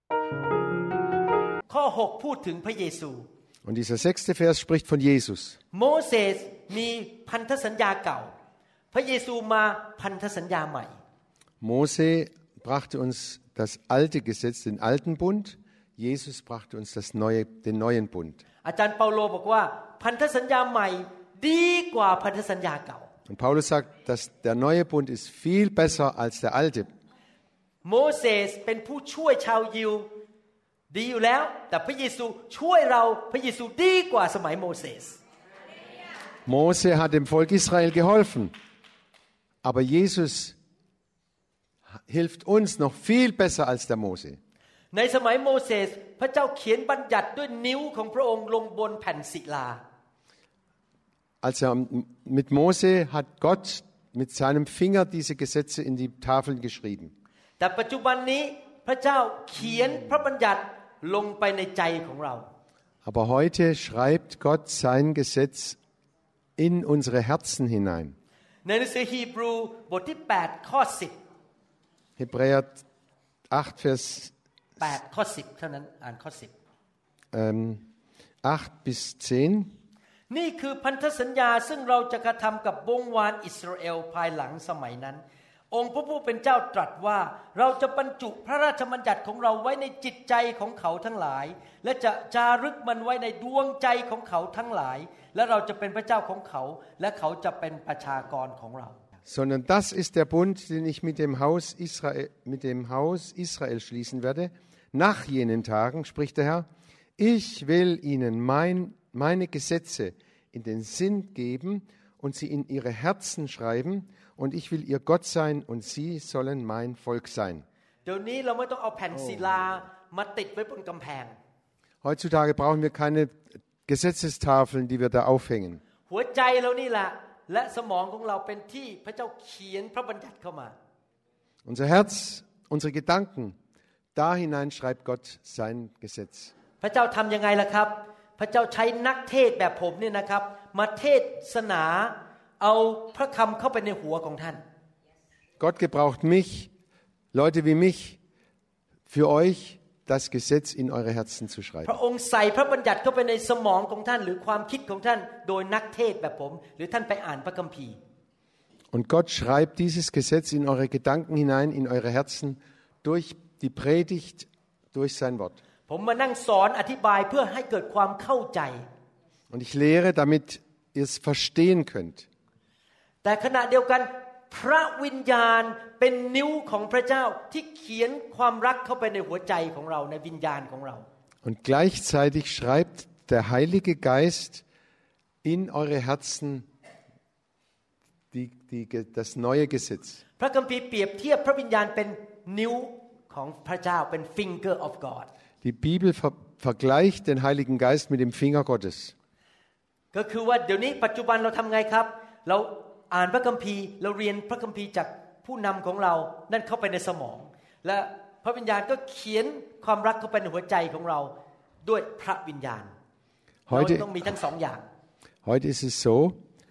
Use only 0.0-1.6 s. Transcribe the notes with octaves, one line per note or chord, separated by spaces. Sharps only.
D#4 A#4
C#3
A#4
F3 G#4
F3
F3 F#4
F3 F#4
A#4
D#4 G#4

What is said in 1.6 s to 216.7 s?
ข้อหกพูดถึงพระเยซู Und dieser sechste Vers spricht von Jesus. โมเสสมีพันธสัญญาเก่าพระเยซูมาพันธสัญญาใหม่ Mose brachte uns das alte Gesetz, den alten Bund. Jesus brachte uns das neue, den neuen Bund. อาจารย์เปาโลบอกว่าพันธสัญญาใหม่ดีกว่าพันธสัญญาเก่า Und Paulus sagt, dass der neue Bund ist viel besser als der alte. โมเสสเป็นผู้ช่วยชาวยิวดีอยู่แล้ว แต่พระเยซูช่วยเราพระเยซูดีกว่าสมัยโมเสส Mose hat dem Volk Israel geholfen. Aber Jesus hilft uns noch viel besser als der Mose. ในสมัยโมเสสพระเจ้าเขียนบัญญัติด้วยนิ้วของพระองค์ลงบนแผ่นศิลา Als er mit Mose hat Gott mit seinem Finger diese Gesetze in die Tafeln geschrieben. แต่ปัจจุบันนี้พระเจ้าเขียนพระบัญญัติลงไปในใจของเรา Aber heute schreibt Gott sein Gesetz in unsere Herzen hinein. ในหนังสือฮีบรู บทที่8ข้อ Hebräer 8, Vers 10 8ข้อ10เท่านั้นอ่านข้อ ähm, 8 bis 10. 10นี่คือพันธสัญญาซึ่งเราจะกระทำกับวงวานอิสราเอลภายหลังสมัยนั้น องค์พระผู้เป็นเจ้าตรัสว่าเราจะบรรจุพระราชบัญญัติของเราไว้ในจิตใจของเขาทั้งหลายและจะจารึกมันไว้ในดวงใจของเขาทั้งหลายและเราจะเป็นพระเจ้าของเขาและเขาจะเป็นประชากรของเรา sondern das ist der Bund, den ich mit dem Haus Israel, mit dem Haus Israel schließen werde. Nach jenen Tagen, spricht der Herr, ich will ihnen mein, meine Gesetze in den Sinn geben und sie in ihre Herzen schreiben, und ich will ihr Gott sein, und sie sollen mein Volk sein. เดี๋ยวนี้เราไม่ต้องเอาแผ่นศิลามาติดไว้บนกำแพง Heutzutage brauchen wir keine Gesetzestafeln, die wir da aufhängen. หัวใจเรานี่แหละและสมองของเราเป็นที่พระเจ้าเขียนพระบัญญัติเข้ามา Unser Herz, unsere Gedanken, da hinein schreibt Gott sein Gesetz. พระเจ้าทำยังไงล่ะครับพระเจ้าใช้นักเทศแบบผมเนี่ยนะครับมาเทศนาเอาพระคำเข้าไปในหัวของท่าน Gott gebraucht mich, Leute wie mich, für euch das Gesetz in eure Herzen zu พ schreiben. ระองค์ใส่พระบัญญัติเข้าไปในสมองของท่าน หรือความคิดของท่าน โดยนักเทศแบบผม หรือท่านไปอ่านพระคัมภีร์ Und Gott schreibt dieses Gesetz in eure Gedanken hinein, in eure Herzen, durch die Predigt, durch sein Wort. ผมมานั่งสอนอธิบายเพื่อให้เกิดความเข้าใจ Und ich lehre, damit ihr es verstehen könnt. แต่ขณะเดียวกันพระวิญญาณเป็นนิ้วของพระเจ้าที่เขียนความรักเข้าไปในหัวใจของเราในวิญญาณของเรา Und gleichzeitig schreibt der Heilige Geist in eure Herzen die, die, das neue Gesetz. พระคัมภีร์เปรียบเทียบพระวิญญาณเป็นนิ้ว ของพระเจ้าเป็น finger of God Die Bibel ver vergleicht den Heiligen Geist mit dem Finger Gottes. ก็คือว่าเดี๋ยวนี้ปัจจุบันเราทำไงครับเราอ่านพระคัมภีร์ เราเรียนพระคัมภีร์จากผู้นำของเรานั่นเข้าไปในสมองและพระวิญญาณก็เขียนความรักเข้าไปในหัวใจของเราด้วยพระวิญญาณ เรา Heute, ต้องมีทั้งสองอย่าง heute ist es so,